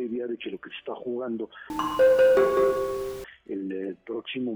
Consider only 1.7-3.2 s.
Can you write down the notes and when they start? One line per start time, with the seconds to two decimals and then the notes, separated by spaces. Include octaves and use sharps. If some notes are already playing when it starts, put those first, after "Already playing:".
Already playing: D#4
1.79 C6
1.99 C5
2.19 C5
2.37 G4
2.57 G4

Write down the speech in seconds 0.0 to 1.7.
idea de que lo que se está jugando